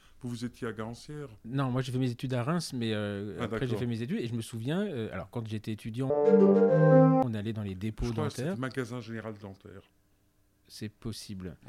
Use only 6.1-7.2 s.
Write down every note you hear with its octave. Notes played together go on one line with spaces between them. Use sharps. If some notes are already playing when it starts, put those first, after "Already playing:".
Already playing: D3
G3 A#4
G4
G2
A#4
D#3 C5
C4